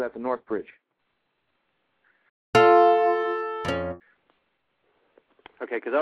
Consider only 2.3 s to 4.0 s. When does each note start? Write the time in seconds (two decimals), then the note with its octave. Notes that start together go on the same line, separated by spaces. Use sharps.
2.55 F4 A4
3.65 F2 C#4